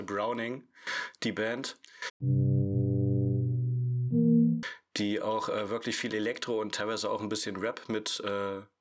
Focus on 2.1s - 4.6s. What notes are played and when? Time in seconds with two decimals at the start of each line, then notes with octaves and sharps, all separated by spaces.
2.22 G2 C3
2.72 B2
4.12 E3 A#3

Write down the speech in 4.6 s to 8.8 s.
die auch äh, wirklich viel Elektro und teilweise auch ein bisschen Rap mit äh,